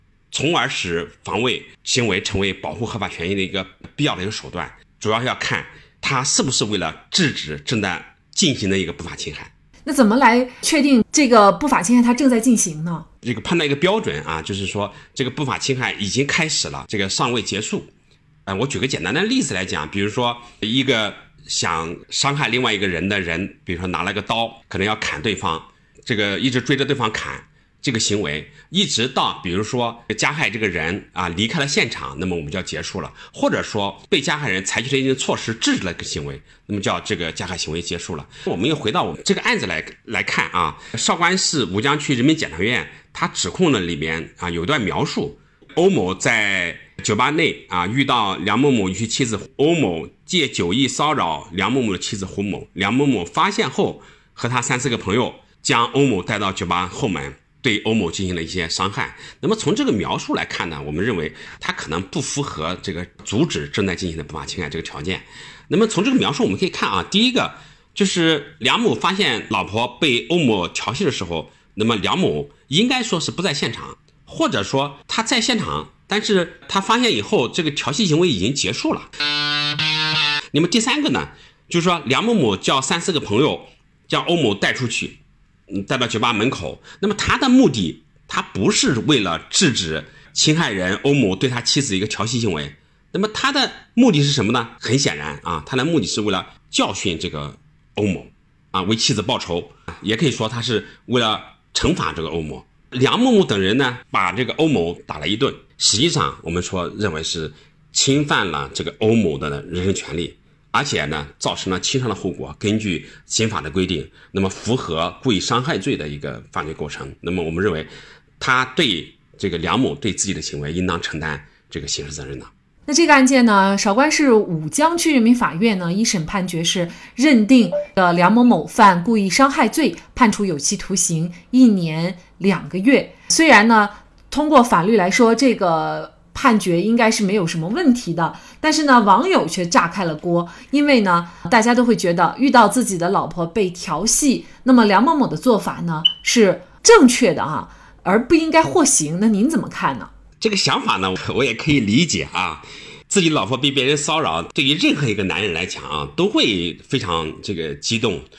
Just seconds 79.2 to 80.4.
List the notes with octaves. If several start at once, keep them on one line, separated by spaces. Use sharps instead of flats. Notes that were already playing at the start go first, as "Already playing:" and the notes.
Already playing: D3
D#3
D#3
D3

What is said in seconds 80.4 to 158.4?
那么第三个呢，就是说梁某某叫三四个朋友将欧某带出去，嗯，带到酒吧门口。那么他的目的。他不是为了制止侵害人欧某对他妻子一个调戏行为，那么他的目的是什么呢？很显然啊，他的目的是为了教训这个欧某，啊，为妻子报仇，也可以说他是为了惩罚这个欧某。梁某某等人呢，把这个欧某打了一顿，实际上我们说认为是侵犯了这个欧某的人身权利，而且呢，造成了轻伤的后果。根据刑法的规定，那么符合故意伤害罪的一个犯罪构成，那么我们认为，他对这个梁某对自己的行为应当承担这个刑事责任的。那这个案件呢，韶关市武江区人民法院呢一审判决是认定的梁某某犯故意伤害罪，判处有期徒刑一年两个月。虽然呢，通过法律来说，这个。判决应该是没有什么问题的，但是呢，网友却炸开了锅，因为呢，大家都会觉得遇到自己的老婆被调戏，那么梁某某的做法呢是正确的啊，而不应该获刑。那您怎么看呢？这个想法呢，我也可以理解啊。自己老婆被别人骚扰，对于任何一个男人来讲啊，都会非常这个激动